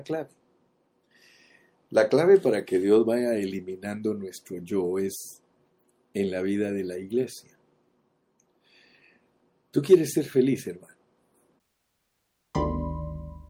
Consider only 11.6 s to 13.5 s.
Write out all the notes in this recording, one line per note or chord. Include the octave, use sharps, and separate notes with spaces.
G1 D2 D#3 D5 B5 C6